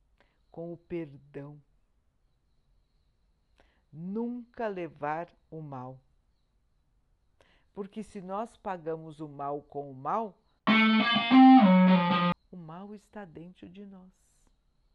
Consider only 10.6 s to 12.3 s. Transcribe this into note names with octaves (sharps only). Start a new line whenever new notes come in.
A3
A#3
A#3
C4
F#3
F#3
F3
F3